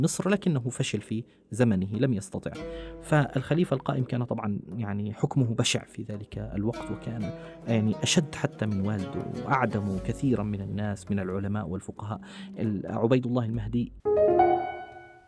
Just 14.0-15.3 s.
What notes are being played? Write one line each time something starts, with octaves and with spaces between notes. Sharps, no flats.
G#4
D#5
F4
F#5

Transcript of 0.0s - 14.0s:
مصر لكنه فشل في زمنه لم يستطع. فالخليفة القائم كان طبعا يعني حكمه بشع في ذلك الوقت وكان يعني أشد حتى من والده وأعدم كثيرا من الناس من العلماء والفقهاء. عبيد الله المهدي